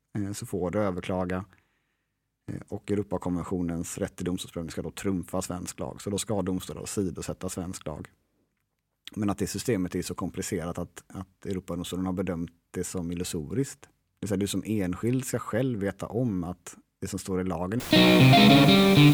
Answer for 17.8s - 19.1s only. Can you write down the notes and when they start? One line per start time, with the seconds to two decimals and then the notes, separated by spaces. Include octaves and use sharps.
17.93 F#3 D#4
18.20 C3
18.33 G#3 F5
18.50 D3 C#4
18.68 G3
18.97 D3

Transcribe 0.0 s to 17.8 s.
eh, så får du överklaga eh, och Europakonventionens rätt till domstolsprövning ska då trumfa svensk lag. Så då ska domstolar åsidosätta svensk lag. Men att det systemet är så komplicerat att, att Europadomstolen har bedömt det som illusoriskt. Det vill säga du som enskild ska själv veta om att det som står i lagen